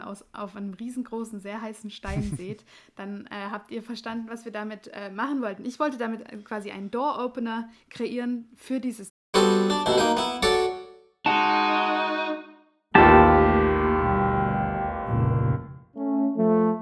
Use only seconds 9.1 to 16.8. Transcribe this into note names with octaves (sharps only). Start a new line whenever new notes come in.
G3 B3 C4 F#4 A4 B4
D4
A1 B2 E4
A#3 D#4 B4
B3 E4
F#4 A4 C#5 D5 F#5
G#3 D#4 F#4 F#5 A5
A1 D#2 A3 A#3 F4 G4 A5
D2 B2 G3
F1 C#2 A#2
A3 C#4
F3 A3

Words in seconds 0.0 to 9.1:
aus, auf einem riesengroßen, sehr heißen Stein seht, dann äh, habt ihr verstanden, was wir damit äh, machen wollten. Ich wollte damit quasi einen Door-Opener kreieren für dieses